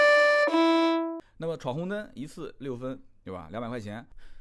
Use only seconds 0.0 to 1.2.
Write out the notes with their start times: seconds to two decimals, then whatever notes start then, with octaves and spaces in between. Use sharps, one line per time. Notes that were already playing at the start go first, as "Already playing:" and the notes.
Already playing: D5
0.51 E4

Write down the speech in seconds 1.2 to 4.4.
那么闯红灯一次六分，对吧？两百块钱。